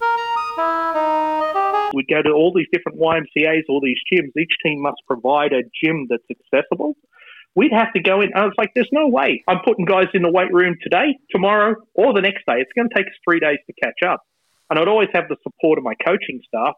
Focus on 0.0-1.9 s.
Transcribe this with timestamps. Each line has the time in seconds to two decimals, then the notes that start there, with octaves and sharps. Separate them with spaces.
0.01 A#4
0.17 A#5
0.36 D#6
0.58 E4
0.94 D#4
1.40 D#5
1.55 G4
1.73 G#4